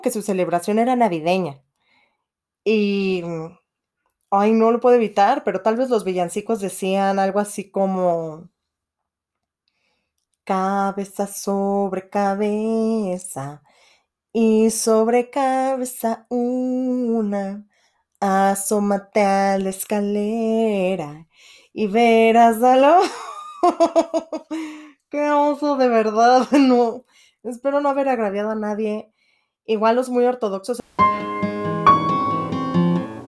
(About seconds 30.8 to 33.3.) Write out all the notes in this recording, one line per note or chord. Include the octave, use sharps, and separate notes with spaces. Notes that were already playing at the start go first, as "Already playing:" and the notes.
G#3 C6
G#2
G#3
E3
G#2 C#6
C4
E3
C4
F3
A2